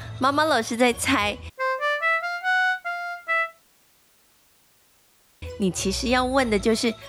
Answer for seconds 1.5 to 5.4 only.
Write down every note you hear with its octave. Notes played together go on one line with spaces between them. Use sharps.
C5
D5
E5
F5
F#5
F5
E5